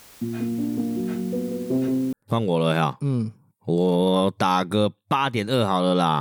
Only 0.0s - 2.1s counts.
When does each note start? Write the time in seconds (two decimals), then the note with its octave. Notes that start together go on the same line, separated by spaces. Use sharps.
0.21 A#2
0.40 A#3
0.58 D4
0.77 A#3
0.96 F#3
1.14 F#3
1.32 B3
1.51 B3
1.70 C3
1.88 C3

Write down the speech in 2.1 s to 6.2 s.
换我了呀，嗯，我打个八点二好了啦。